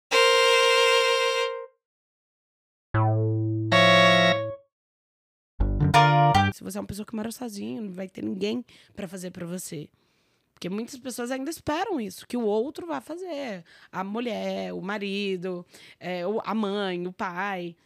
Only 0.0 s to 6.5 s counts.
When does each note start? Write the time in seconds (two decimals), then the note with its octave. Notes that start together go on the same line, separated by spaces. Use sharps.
0.11 A#4 C5
2.94 A2
3.72 F3 C#5 E5 A#6
5.60 G1 G2
5.80 F#2 A2 D3
5.94 D3 F4 A#4 D5
6.35 G2 G4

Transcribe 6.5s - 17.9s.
Se você é uma pessoa que mora sozinho, não vai ter ninguém para fazer para você. Porque muitas pessoas ainda esperam isso, que o outro vá fazer. A mulher, o marido, é, a mãe, o pai.